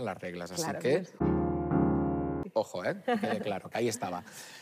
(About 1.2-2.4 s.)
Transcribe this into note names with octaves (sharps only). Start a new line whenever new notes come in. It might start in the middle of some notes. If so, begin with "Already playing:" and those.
Already playing: D#2 C#3 F3 G#3
D#2 C#3 F3 G#3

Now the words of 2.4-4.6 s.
ojo, ¿eh? Que claro, que ahí estaba.